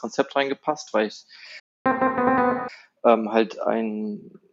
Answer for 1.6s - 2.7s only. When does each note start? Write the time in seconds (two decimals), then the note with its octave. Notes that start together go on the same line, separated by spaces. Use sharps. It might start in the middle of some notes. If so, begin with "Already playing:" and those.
1.86 C4
2.02 C4
2.18 B3
2.27 C4
2.38 B3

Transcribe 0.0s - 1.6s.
Konzept reingepasst, weil ich